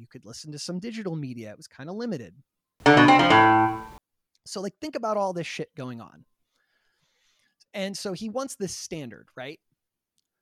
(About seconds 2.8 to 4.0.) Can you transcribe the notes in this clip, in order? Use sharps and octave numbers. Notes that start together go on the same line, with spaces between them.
D3
B2
C4
F3
A2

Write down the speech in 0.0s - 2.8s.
You could listen to some digital media. It was kind of limited.